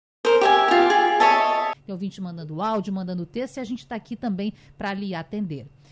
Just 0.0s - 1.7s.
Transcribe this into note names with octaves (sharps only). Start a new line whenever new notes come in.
A#4 C5
G4 E5 G#5
F4 G4
G#4
C#5 D#5 E5 A5